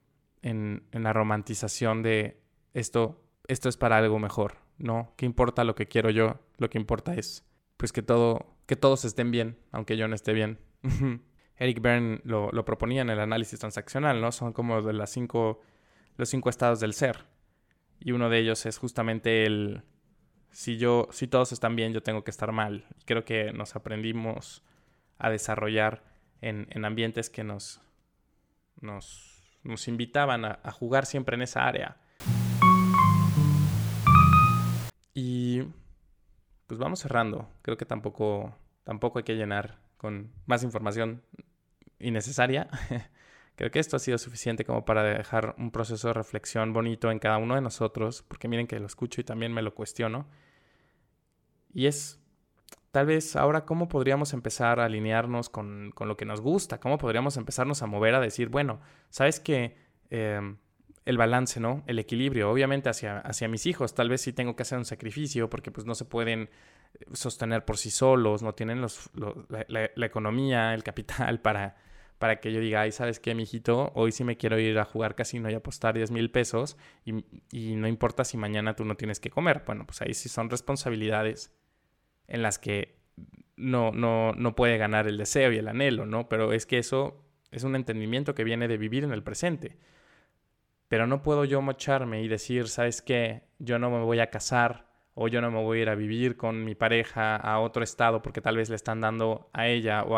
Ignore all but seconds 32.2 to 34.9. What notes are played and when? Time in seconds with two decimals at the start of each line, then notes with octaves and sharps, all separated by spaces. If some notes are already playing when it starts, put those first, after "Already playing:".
32.26 A#2 F#3
32.62 A2 F#3 C#6
32.94 C#6
32.98 G#2 D#3 F#3 C6
33.35 G2 D3 F#3
33.71 A2 E3
34.07 F2 C3 D#3 F#3 D6
34.15 D#6
34.33 D#6
34.42 A#2 F3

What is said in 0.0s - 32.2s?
en, la romantización de esto, esto es para algo mejor, ¿no? ¿Qué importa lo que quiero yo? Lo que importa es pues que todo, que todos estén bien, aunque yo no esté bien. Eric Berne lo, proponía en el análisis transaccional, ¿no? Son como de las cinco, los cinco estados del ser. Y uno de ellos es justamente el si yo, si todos están bien, yo tengo que estar mal. Y creo que nos aprendimos a desarrollar en, ambientes que nos, nos, invitaban a, a, jugar siempre en esa área.